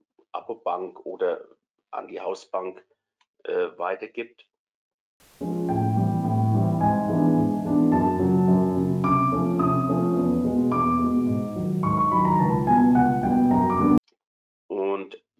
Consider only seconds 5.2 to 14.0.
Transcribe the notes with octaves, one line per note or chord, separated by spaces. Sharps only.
F3 G#3 C#4
A2 G5
E3 G3 C4
A2
E3 G3 C4
G#2 G#5
E3 G#3 B3 D4
G#2
E3 G#3 B3 D4
F#2 A5
C#3 F#3
F#2
C#3 F#3
C3 D6
F3 A3 C#4
C3 D#6
F3 A3 C#4
E2
B2 G#3
E2 D6
B2 G#3
G#2
D#3 F#3
G#2 C#6
C#6
D#3 F#3 B5
A#5
C#2 A5
B2 G3 B3 G#5
C#2 F#5
B2 G3 B3 G5
F#2 A#5
D6
D3 G3 B3 D4